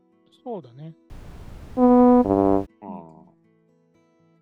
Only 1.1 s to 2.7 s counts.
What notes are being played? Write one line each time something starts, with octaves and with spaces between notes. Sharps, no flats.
B3
G2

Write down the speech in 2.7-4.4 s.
ああ